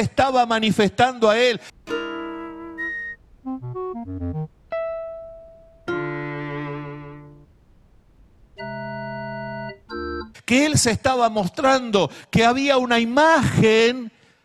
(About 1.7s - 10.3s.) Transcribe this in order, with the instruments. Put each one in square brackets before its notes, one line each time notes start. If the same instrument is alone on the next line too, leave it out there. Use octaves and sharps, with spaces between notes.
[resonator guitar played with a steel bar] G#3 D4 A#4 [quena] E4
[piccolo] A#6
[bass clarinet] C4
B2
F#4
A#3
F#2
F2
D#3
[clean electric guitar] E5
[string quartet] D3 [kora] F4
[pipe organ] C3 G#3 E5 A#5 F#6
D2 D4 F4 A#4 E6 G6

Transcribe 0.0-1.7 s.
estaba manifestando a él,